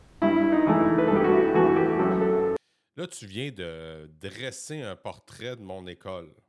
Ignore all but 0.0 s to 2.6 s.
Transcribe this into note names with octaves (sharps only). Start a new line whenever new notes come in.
G2 E4
D#4
E3 A3
B4
G2 A4
G4
F#4
E4
E3 A3 F#4
G4
F#2 A4
A4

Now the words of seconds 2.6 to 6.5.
là, tu viens de dresser un portrait de mon école